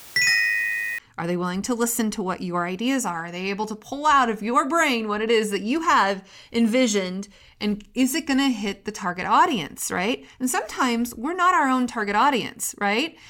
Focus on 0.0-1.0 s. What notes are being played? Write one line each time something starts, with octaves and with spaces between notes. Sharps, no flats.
B6
D#7
A#6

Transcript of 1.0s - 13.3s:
Are they willing to listen to what your ideas are? Are they able to pull out of your brain what it is that you have envisioned? And is it going to hit the target audience, right? And sometimes we're not our own target audience, right?